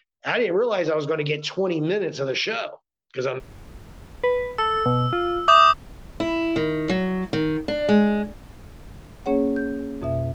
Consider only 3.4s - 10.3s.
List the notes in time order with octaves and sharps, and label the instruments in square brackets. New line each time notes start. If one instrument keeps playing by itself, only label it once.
[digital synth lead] B4
[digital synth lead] A4 [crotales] E6
[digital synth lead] B2
F4
[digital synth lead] E5 [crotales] D6 D#6 G6
[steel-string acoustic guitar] E4
D#3
F#3
D#3
D4
G#3
[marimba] A#3 C#4 G#4 C#5 F#5
G6
F2 B2 E5